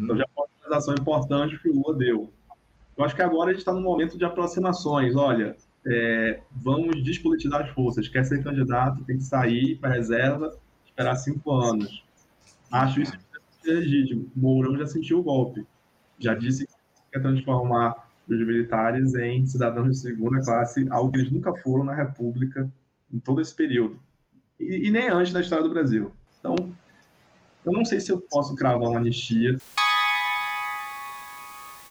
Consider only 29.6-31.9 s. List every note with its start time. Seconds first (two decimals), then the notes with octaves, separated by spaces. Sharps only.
29.77 G#5 B5 C#6 D#6 A6